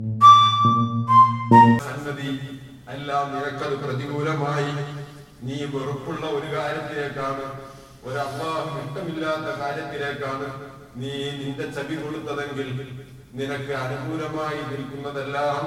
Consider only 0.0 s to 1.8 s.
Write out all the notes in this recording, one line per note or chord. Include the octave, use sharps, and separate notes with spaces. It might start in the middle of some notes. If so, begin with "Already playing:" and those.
Already playing: A2
D6
A#2
C6
A#2 A#5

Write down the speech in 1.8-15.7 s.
സംഗതി എല്ലാം നിനക്കത് പ്രതികൂലമായി. നീ വെറുപ്പുള്ള ഒരു കാര്യത്തിലേക്കാണ് ഒരു അള്ളാഹ് ഇഷ്ടമില്ലാത്ത കാര്യത്തിലേക്കാണ് നീ നിന്റെ ചവി കൊടുത്തതെങ്കിൽ നിനക്ക് അനുകൂലമായി നിൽക്കുന്നതെല്ലാം